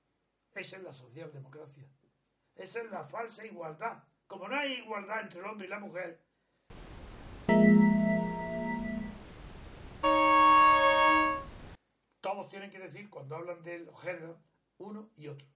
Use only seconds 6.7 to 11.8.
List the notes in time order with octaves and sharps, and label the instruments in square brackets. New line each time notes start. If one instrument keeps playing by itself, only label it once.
[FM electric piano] F3 G#3 A#3 E5 A#5 B6
[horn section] D#4 C#5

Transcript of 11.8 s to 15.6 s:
todos tienen que decir, cuando hablan del género, uno y otro,